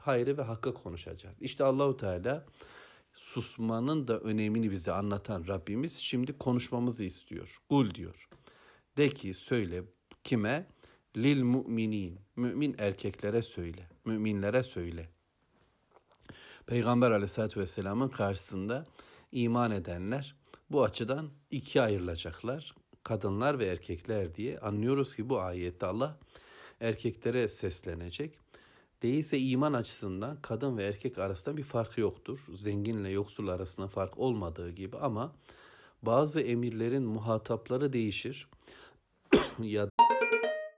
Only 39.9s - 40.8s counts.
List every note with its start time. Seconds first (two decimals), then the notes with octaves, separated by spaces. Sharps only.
39.99 A#5
40.10 C5
40.21 A#4
40.32 A#4
40.43 D#5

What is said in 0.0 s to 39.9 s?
hayrı ve hakkı konuşacağız. İşte Allahu Teala susmanın da önemini bize anlatan Rabbimiz şimdi konuşmamızı istiyor. Kul diyor. De ki söyle kime? Lil müminin. Mümin erkeklere söyle. Müminlere söyle. Peygamber aleyhissalatü vesselamın karşısında iman edenler bu açıdan ikiye ayrılacaklar. Kadınlar ve erkekler diye anlıyoruz ki bu ayette Allah erkeklere seslenecek. Değilse iman açısından kadın ve erkek arasında bir fark yoktur. Zenginle yoksul arasında fark olmadığı gibi ama bazı emirlerin muhatapları değişir ya